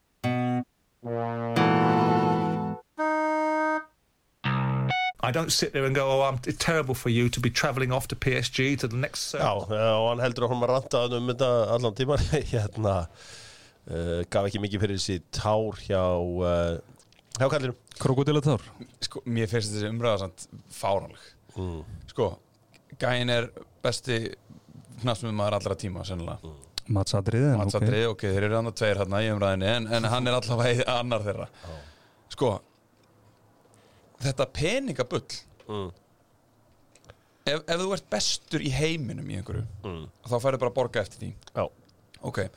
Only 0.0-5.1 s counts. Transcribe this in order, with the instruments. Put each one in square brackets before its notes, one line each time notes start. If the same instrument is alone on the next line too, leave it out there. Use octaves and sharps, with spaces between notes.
[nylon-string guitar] B2
[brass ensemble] A#2
[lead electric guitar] E2 G#2 [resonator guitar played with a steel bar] E3 [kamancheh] F#4 A4
[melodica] D#4
[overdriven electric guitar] C2
F#5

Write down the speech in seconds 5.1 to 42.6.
I don't sit there and go, oh, I'm, it's terrible for you to be travelling off to PSG to the next Já, circle. og hann heldur að hún að ranta um þetta allan tíman hérna uh, gaf ekki mikið fyrir þessi tár hjá uh, hjá kallinum Krokodillatár sko, mér finnst þessi umræða samt fáranleg Mm. sko, gæin er besti knastmið maður allra tíma sennilega Matsadriðin Matsadri, ok, þeir eru annað tveir hérna í umræðinni en, en hann er allavega annar þeirra. Sko þetta peningabull Mm. ef, ef þú ert bestur í heiminum í einhverju Mm. þá færðu bara að borga eftir því. Já, ok,